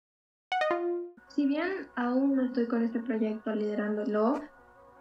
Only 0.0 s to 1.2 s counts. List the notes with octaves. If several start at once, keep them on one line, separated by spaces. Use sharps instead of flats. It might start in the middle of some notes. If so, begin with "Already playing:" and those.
F#5
D#5
F4